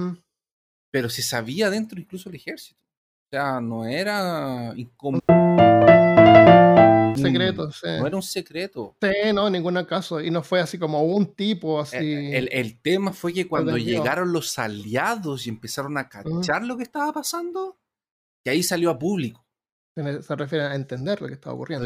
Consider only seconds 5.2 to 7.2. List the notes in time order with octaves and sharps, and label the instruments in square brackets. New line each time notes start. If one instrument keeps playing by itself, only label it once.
[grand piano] F3 E5
A2 D5 F5
D5
F3 E5
A2 E5
F5
E5
F3 D5 F5
A2 E5 G5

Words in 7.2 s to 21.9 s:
Un secreto, sí. No era un secreto. Sí, no, en ningún caso. Y no fue así como un tipo así. El, el, tema fue que cuando llegaron los aliados y empezaron a cachar lo que estaba pasando, que ahí salió a público se refiere a entender lo que estaba ocurriendo.